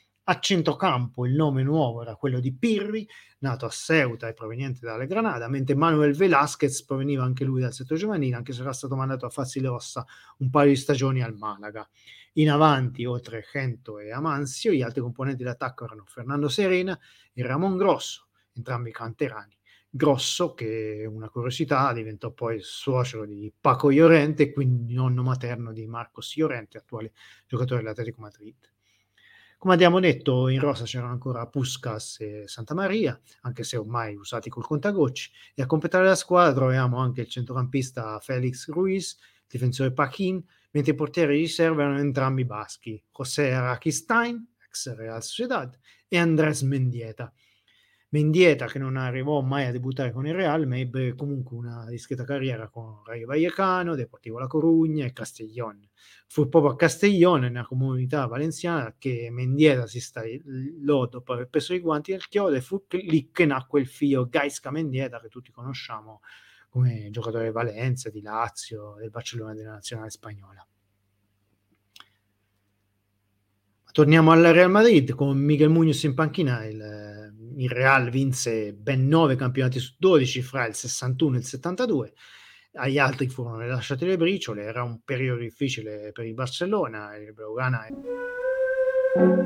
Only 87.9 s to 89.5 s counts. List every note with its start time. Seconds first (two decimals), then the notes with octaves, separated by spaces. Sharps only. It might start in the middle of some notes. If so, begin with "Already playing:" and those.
Already playing: C#4
88.04 B4
88.41 C5
89.16 F#3 A3 C#4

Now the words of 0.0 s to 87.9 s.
A centrocampo il nome nuovo era quello di Pirri, nato a Ceuta e proveniente dalle Granada, mentre Manuel Velasquez proveniva anche lui dal settore giovanile, anche se era stato mandato a farsi le ossa un paio di stagioni al Malaga. In avanti, oltre Gento e Amanzio, gli altri componenti d'attacco erano Fernando Serena e Ramon Grosso, entrambi canterani. Grosso, che una curiosità, diventò poi suocero di Paco Llorente, quindi nonno materno di Marcos Llorente, attuale giocatore dell'Atletico Madrid. Come abbiamo detto, in rosa c'erano ancora Puskas e Santa Maria, anche se ormai usati col contagocci, e a completare la squadra troviamo anche il centrocampista Felix Ruiz, difensore Paquin, mentre i portieri di riserva erano entrambi baschi, José Araquistain, ex Real Sociedad, e Andrés Mendieta, Mendieta che non arrivò mai a debuttare con il Real, ma ebbe comunque una discreta carriera con Rayo Vallecano, Deportivo La Corugna e Castellón. Fu proprio a Castellón, nella comunità valenziana, che Mendieta si stagliò dopo aver preso i guanti del chiodo e fu lì che nacque il figlio Gaisca Mendieta, che tutti conosciamo come giocatore di Valencia, di Lazio, del Barcellona della nazionale spagnola. Torniamo al Real Madrid con Miguel Munoz in panchina, il il Real vinse ben 9 campionati su 12 fra il 61 e il 72 agli altri furono lasciate le briciole, era un periodo difficile per il Barcellona, i Blaugrana